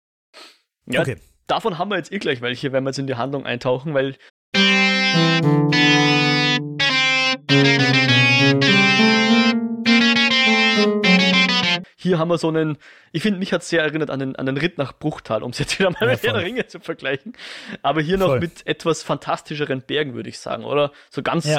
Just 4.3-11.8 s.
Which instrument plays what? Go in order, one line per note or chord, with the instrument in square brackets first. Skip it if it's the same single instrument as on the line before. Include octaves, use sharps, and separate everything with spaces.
[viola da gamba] G3 [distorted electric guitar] C4
[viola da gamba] E3
D3
[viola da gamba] D3 [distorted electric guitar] B3
[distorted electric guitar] C#4
C4
[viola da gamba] C#3 [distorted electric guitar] C4
[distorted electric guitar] A#3
[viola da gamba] C3 [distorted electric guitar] B3
[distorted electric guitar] C4
[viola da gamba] B2 [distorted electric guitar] C#4
[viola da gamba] C#3
[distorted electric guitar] C#4
[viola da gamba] G3 [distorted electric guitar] C4
[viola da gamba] A3
A#3
[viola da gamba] A#3 [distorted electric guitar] C4
[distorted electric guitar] C#4
C#4
C4
[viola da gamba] A3
G#3
[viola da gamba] F#3 [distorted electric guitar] C4
[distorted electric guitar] C#4
C4
B3
F3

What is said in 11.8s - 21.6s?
hier haben wir so einen, ich finde, mich hat sehr erinnert an den, an den Ritt nach Bruchtal, um es jetzt wieder mal Ja, mit voll. der Ringe zu vergleichen. Aber hier noch Voll. mit etwas fantastischeren Bergen, würde ich sagen, oder? So ganz, Ja.